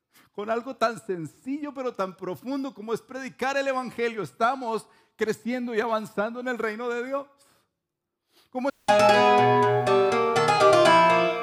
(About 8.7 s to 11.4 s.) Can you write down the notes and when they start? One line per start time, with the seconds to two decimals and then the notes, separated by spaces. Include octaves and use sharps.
8.88 G#3 G#4
8.99 A4
9.09 B3 G#4
9.38 B2
9.63 B2
9.87 G3 A4
10.12 A#3
10.36 D#3 A4
10.48 G#4
10.60 D#3 G4
10.73 F4
10.85 F3 E4
11.10 A#3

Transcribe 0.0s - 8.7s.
con algo tan sencillo pero tan profundo como es predicar el Evangelio, estamos creciendo y avanzando en el reino de Dios. ¿Cómo